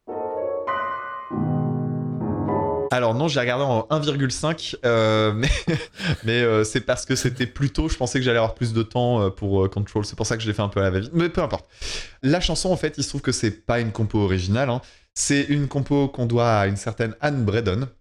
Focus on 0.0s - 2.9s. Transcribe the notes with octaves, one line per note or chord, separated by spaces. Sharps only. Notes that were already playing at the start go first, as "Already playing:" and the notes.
D#4 F#4 A4 A#4 C5 D#5
C#5
C6 D6 D#6 F#6 A#6 B6
G#2 B2 D#3
E2 G#2 D3
G#4 C#5 D#5 F#5 A5 B5